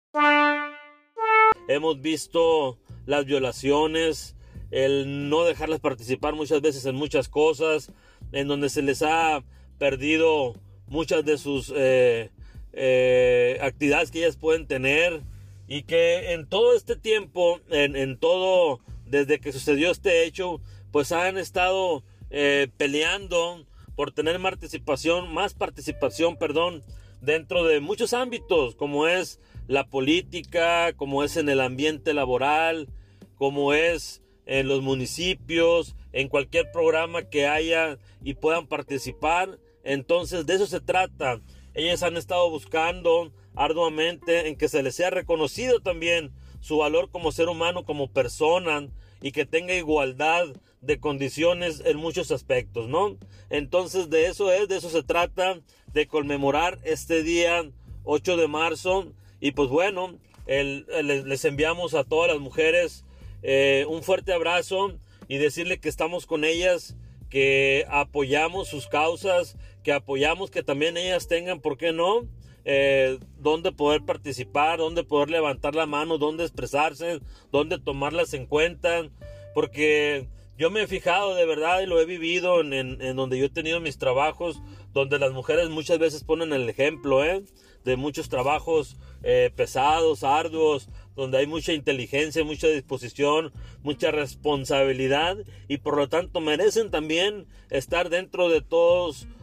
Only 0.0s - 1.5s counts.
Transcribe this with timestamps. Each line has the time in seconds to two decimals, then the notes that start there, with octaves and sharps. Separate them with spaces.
0.15 D4
1.18 A4